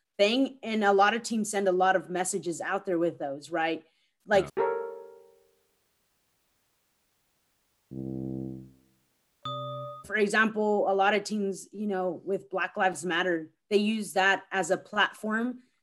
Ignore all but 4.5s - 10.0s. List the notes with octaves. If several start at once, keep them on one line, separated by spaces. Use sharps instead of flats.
G4 A4 A#4 C#5
C2
C3 D5 D#6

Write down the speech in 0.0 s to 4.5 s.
thing, and a lot of teams send a lot of messages out there with those, right? Like yeah.